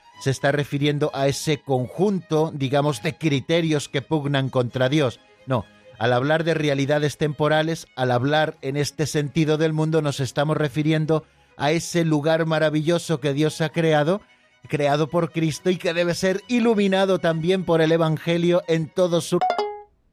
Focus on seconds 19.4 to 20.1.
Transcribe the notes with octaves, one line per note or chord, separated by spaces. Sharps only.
F#5
F5
G#4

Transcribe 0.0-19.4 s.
se está refiriendo a ese conjunto, digamos, de criterios que pugnan contra Dios. No, al hablar de realidades temporales, al hablar en este sentido del mundo, nos estamos refiriendo a ese lugar maravilloso que Dios ha creado, creado por Cristo y que debe ser iluminado también por el Evangelio en todos sus